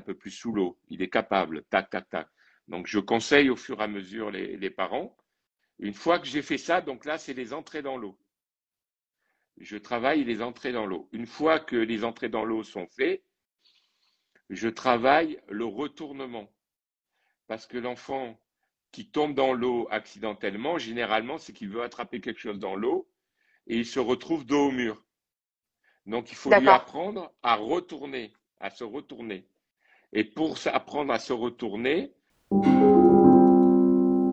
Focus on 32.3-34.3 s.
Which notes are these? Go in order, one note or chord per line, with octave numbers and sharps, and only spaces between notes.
G3
C4
G#4
F4
G3
C4